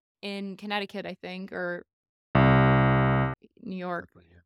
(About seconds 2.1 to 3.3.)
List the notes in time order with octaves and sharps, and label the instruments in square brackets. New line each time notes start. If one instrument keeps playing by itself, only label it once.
[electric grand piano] C2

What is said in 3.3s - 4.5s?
New York,